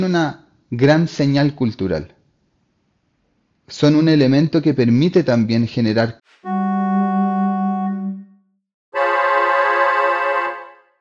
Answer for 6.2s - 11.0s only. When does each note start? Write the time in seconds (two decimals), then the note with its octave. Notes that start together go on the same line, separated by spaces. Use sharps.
6.44 G3 F#4
8.95 F4 G#4 C5 C#5 A5 B5